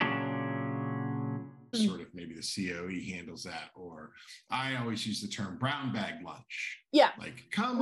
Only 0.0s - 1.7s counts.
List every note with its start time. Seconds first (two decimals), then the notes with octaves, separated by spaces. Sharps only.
0.01 A#2 C#3 F#3 C#4 D4